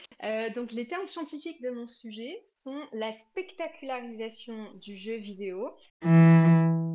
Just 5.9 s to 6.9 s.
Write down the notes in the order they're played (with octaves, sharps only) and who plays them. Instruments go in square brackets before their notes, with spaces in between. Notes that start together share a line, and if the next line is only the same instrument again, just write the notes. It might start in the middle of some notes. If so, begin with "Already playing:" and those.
[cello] E3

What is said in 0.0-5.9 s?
Euh, donc les termes scientifiques de mon sujet sont la spectacularisation du jeu vidéo